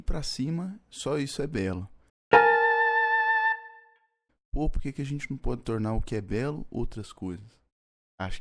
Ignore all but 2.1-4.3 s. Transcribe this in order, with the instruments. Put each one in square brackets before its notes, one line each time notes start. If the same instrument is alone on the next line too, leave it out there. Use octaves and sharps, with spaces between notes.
[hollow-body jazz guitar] A#4 G#5 [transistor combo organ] A5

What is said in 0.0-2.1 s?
pra cima, só isso é belo.